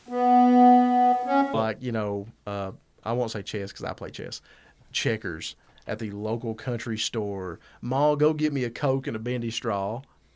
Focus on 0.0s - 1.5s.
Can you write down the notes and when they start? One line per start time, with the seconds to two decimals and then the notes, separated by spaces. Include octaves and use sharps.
0.09 B3
1.24 C#4